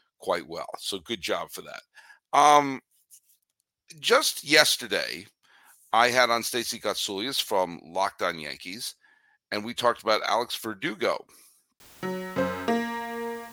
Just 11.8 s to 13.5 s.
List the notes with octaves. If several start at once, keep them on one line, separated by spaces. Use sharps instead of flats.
F#3
F#2 C5
A#3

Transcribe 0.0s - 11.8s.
quite well. So good job for that. Um, just yesterday, I had on Stacey Gotsulias from Locked On Yankees, and we talked about Alex Verdugo